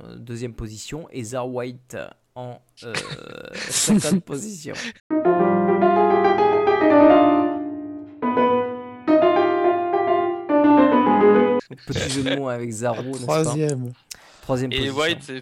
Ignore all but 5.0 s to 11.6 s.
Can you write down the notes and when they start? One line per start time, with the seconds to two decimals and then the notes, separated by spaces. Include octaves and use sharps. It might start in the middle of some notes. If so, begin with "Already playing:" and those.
5.10 D#4
5.25 F3 F4
5.39 G3 G4
5.68 G3 G4
5.82 F4 F5
5.96 G#4 G#5
6.10 G4 G5
6.24 G4 G5
6.38 G#4 G#5
6.53 G#4 G#5
6.67 G4 G5
6.81 D#4 D#5
6.90 D4 D5
7.00 D#4 D#5
7.10 F4 F5
8.22 B3 B4
8.37 B3 B4
9.08 D#4 D#5
9.22 F4 F5
9.36 G4 G5
9.64 F4 F5
9.93 G4 G5
10.07 F4 F5
10.49 D4 D5
10.64 D4 D5
10.77 C4 C5
10.92 B3 B4
11.06 G#3 G#4
11.21 G#3 G#4
11.34 B3 B4